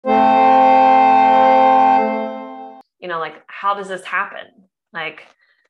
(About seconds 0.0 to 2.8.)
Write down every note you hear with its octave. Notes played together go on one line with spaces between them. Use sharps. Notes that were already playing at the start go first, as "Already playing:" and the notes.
A3 C4 C5